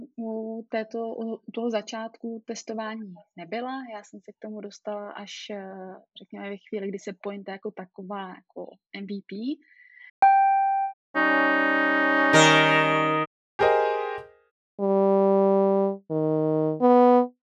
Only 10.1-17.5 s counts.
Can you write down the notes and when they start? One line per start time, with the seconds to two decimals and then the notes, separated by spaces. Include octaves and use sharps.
10.22 G5
11.16 G3 C#4 D#4
12.33 D#3 A#4
13.59 G4 G#4 A#4 C5 D#5 G#5
14.80 G3
16.11 D#3
16.81 B3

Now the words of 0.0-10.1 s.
u, této, u toho začátku testování nebyla, já jsem se k tomu dostala až, řekněme, ve chvíli, kdy se Pointa jako taková, jako MVP, Eh,